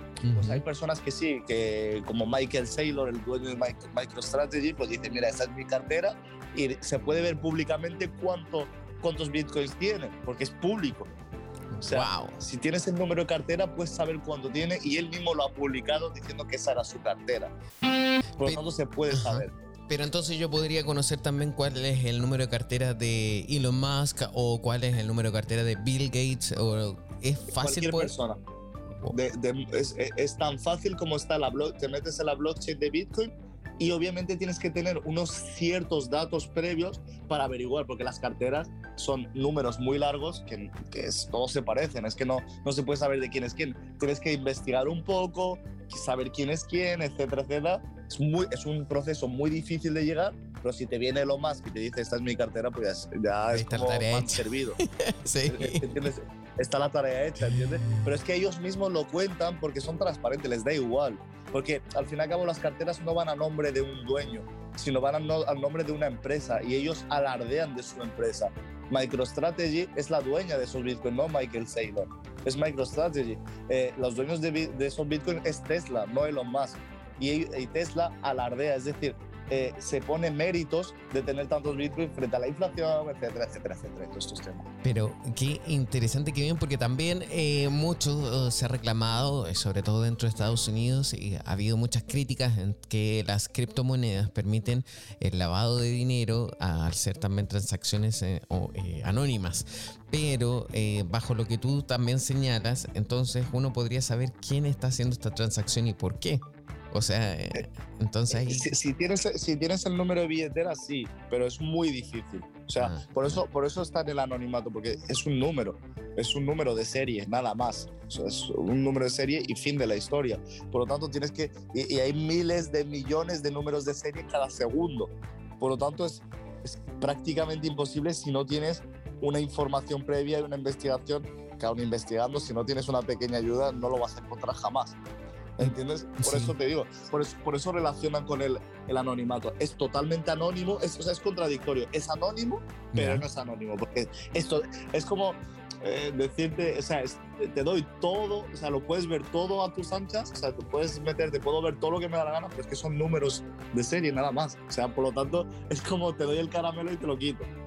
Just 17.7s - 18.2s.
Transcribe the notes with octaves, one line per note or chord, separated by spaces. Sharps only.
C4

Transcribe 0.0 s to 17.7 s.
pues hay personas que sí, que como Michael Saylor, el dueño de MicroStrategy, pues dice, mira, esta es mi cartera y se puede ver públicamente cuánto, cuántos bitcoins tiene, porque es público. O sea, wow. si tienes el número de cartera, puedes saber cuánto tiene y él mismo lo ha publicado diciendo que esa era su cartera.